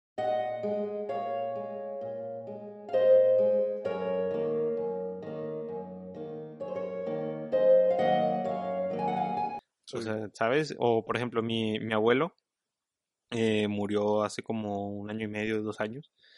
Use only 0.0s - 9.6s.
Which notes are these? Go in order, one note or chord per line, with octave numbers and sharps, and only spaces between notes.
A#2 D#5 F#5
G#3
A#2 C#5 F5
G#3
A#2
G#3
F5
A#2 C5 D#5
G#3
F#2 A#4 C#5
D#3 A#3
F#2
D#3 A#3
F#2
D#3 A#3
F#2 C#5
C5
A#4 C#5
D#3 A#3
F#2 C5 D#5
F5
D#3 F#3 A#3 D#5 F#5
F#2 C#5 F5
D#3 F#3 A#3
G#5
F#5
F5 G#5
G#5